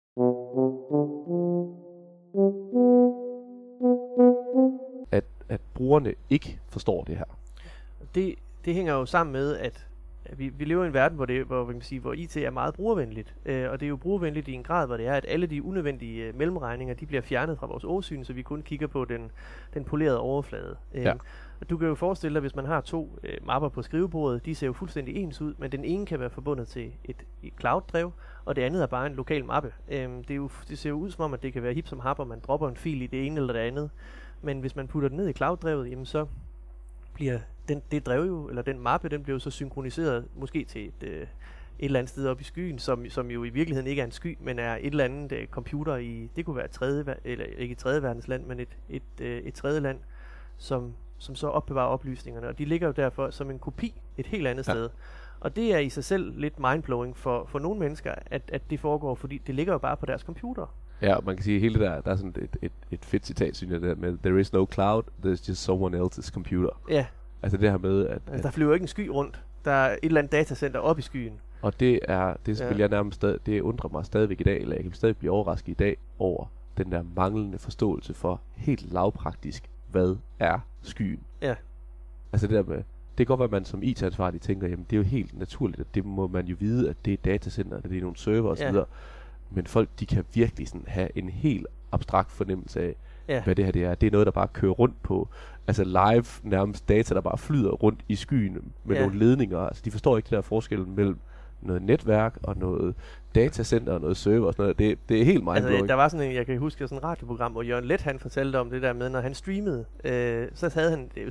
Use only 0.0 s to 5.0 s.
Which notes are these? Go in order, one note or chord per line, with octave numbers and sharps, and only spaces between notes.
B2
C3
D3
F3
G3
B3
B3
B3
C4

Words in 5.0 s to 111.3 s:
at, brugerne ikke forstår det her? det, det hænger jo sammen med, at vi, vi lever i en verden, hvor, det, hvor, hvad kan man sige, hvor IT er meget brugervenligt. Øh, og det er jo brugervenligt i en grad, hvor det er, at alle de unødvendige øh, mellemregninger, de bliver fjernet fra vores åsyn, så vi kun kigger på den, den polerede overflade. Øh, Ja. og du kan jo forestille dig, hvis man har to øh, mapper på skrivebordet, de ser jo fuldstændig ens ud, men den ene kan være forbundet til et, et cloud-drev, og det andet er bare en lokal mappe. Øh, det, er jo, det ser jo ud som om, at det kan være hip som hap, og man dropper en fil i det ene eller det andet. Men hvis man putter den ned i cloud-drevet, jamen så bliver den, det drev jo, eller den mappe, den bliver jo så synkroniseret måske til et, øh, et eller andet sted op i skyen, som, som jo i virkeligheden ikke er en sky, men er et eller andet øh, computer i, det kunne være et tredje, eller ikke et tredje verdensland, men et, et, øh, et tredje land, som, som så opbevarer oplysningerne, og de ligger jo derfor som en kopi et helt andet Ja. sted. Og det er i sig selv lidt mindblowing for, for nogle mennesker, at, at det foregår, fordi det ligger jo bare på deres computer. Ja, man kan sige hele det der, der er sådan et, et, et fedt citat, synes jeg, der med, there is no cloud, there's just someone else's computer. Ja, Altså det her med, at, altså, der flyver ikke en sky rundt. Der er et eller andet datacenter op i skyen. Og det er, det Ja. vil jeg nærmest stadig, det undrer mig stadigvæk i dag, eller jeg kan stadig blive overrasket i dag over den der manglende forståelse for helt lavpraktisk, hvad er skyen? Ja. Altså det der med, det kan godt være, at man som IT-ansvarlig tænker, jamen det er jo helt naturligt, at det må man jo vide, at det er datacenter, at det er nogle server osv. Ja. Men folk, de kan virkelig sådan have en helt abstrakt fornemmelse af, Ja. hvad det her det er. Det er noget, der bare kører rundt på, altså live nærmest data, der bare flyder rundt i skyen med Ja. nogle ledninger. Altså de forstår ikke det der forskellen mellem noget netværk og noget datacenter og noget server og sådan noget. Det, det er helt mindblowing. Altså, der var sådan en, jeg kan huske sådan et radioprogram, hvor Jørgen Let han fortalte om det der med, når han streamede, øh, så havde han, det er jo